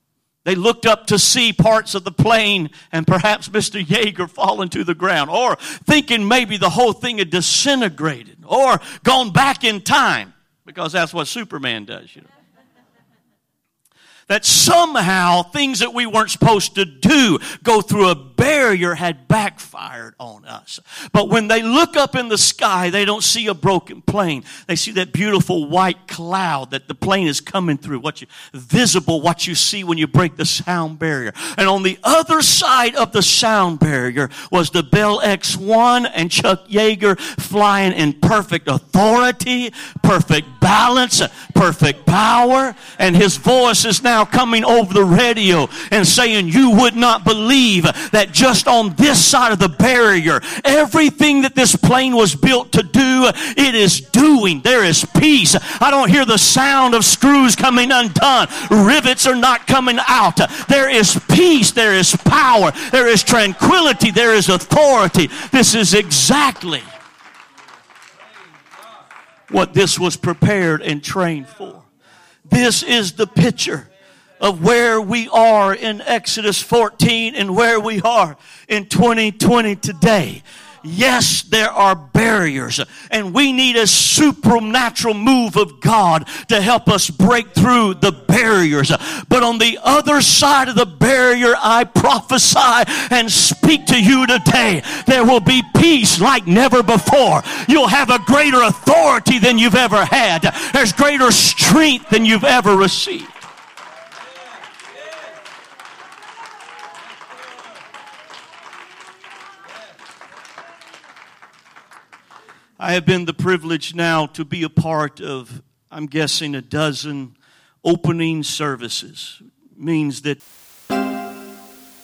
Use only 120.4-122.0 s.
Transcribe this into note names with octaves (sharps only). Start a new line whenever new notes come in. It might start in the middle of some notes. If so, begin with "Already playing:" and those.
G#3 C4 G4 F5 G5 E7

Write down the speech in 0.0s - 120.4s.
They looked up to see parts of the plane and perhaps Mr. Yeager falling to the ground or thinking maybe the whole thing had disintegrated or gone back in time because that's what Superman does, you know that somehow things that we weren't supposed to do go through a barrier had backfired on us. But when they look up in the sky, they don't see a broken plane. They see that beautiful white cloud that the plane is coming through, what you, visible, what you see when you break the sound barrier. And on the other side of the sound barrier was the Bell X-1 and Chuck Yeager flying in perfect authority, perfect balance, perfect power, and his voice is now coming over the radio and saying, You would not believe that just on this side of the barrier, everything that this plane was built to do, it is doing. There is peace. I don't hear the sound of screws coming undone, rivets are not coming out. There is peace, there is power, there is tranquility, there is authority. This is exactly what this was prepared and trained for. This is the picture of where we are in Exodus 14 and where we are in 2020 today. Yes, there are barriers and we need a supernatural move of God to help us break through the barriers. But on the other side of the barrier, I prophesy and speak to you today. There will be peace like never before. You'll have a greater authority than you've ever had. There's greater strength than you've ever received. I have been the privilege now to be a part of, I'm guessing, a dozen opening services. It means that